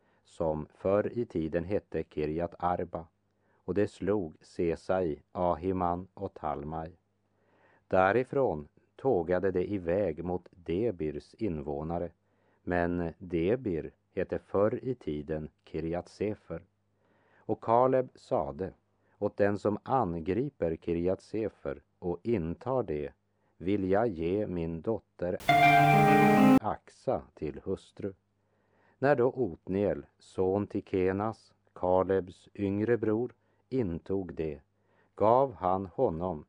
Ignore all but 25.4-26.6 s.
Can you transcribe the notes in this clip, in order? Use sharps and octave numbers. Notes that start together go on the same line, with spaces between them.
D3 F5
D3 G5
D3
G#3
D3
G#3
C4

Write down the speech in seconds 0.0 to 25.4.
som förr i tiden hette Kirjat Arba, och det slog Sesai, Ahiman och Talmai. Därifrån tågade de iväg mot Debirs invånare, men Debir hette förr i tiden Kirjat Sefer. Och Kaleb sade åt den som angriper Kirjat Sefer och intar det vill jag ge min dotter